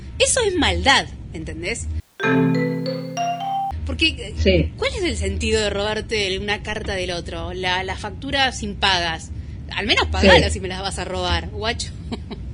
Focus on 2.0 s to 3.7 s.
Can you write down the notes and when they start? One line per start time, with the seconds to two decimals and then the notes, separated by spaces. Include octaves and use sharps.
2.20 G4
2.23 C3 E3 A3 C4 A4
2.55 B4
2.86 C5
3.17 F5
3.40 G5